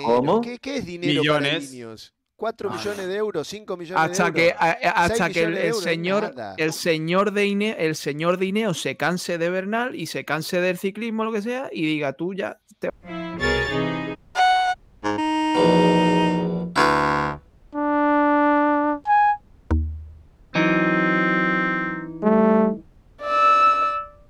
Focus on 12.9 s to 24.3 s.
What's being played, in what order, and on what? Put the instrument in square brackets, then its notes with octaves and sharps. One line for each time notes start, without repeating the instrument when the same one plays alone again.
[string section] F3 E4
C2 B2 G#4 A#4 C#5 A6
C3 E3 D#4 G#4
[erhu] F#5
[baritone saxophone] G#2
D#4
[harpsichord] A#1 E2 B2
[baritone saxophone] D2 [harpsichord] E4 B4 A#5
[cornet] D4
G#5
[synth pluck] D#2
[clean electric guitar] E3 D#4 [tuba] F#3 [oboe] C4
[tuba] G3 [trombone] A3
[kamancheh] D5 E6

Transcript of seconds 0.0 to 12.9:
¿Cómo? ¿Qué, qué es dinero Millones. para Ineos? ¿Cuatro millones de euros? ¿Cinco millones Hasta de que, euros? a- hasta que el, señor, el señor de Ine- el señor de Ineos se canse de Bernal y se canse del ciclismo, lo que sea, y diga tú ya te